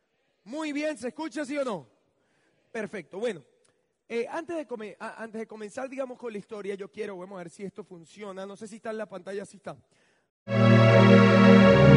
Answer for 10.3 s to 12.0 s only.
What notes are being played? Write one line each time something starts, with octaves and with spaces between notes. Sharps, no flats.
A#2 G3 C#5 E5
A#4 C#5
D#2 C#3 G3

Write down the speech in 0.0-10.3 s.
Muy bien, ¿se escucha sí o no? Perfecto, bueno. eh, antes, de come- antes de comenzar, digamos, con la historia, yo quiero, vamos a ver si esto funciona. No sé si está en la pantalla, si está.